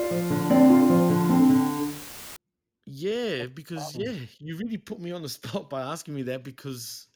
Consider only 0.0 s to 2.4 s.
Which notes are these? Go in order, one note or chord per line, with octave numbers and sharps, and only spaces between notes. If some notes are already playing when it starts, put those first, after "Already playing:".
Already playing: F4 D5
F3
D3
C4 D5
F4
F3
D3
C4
D3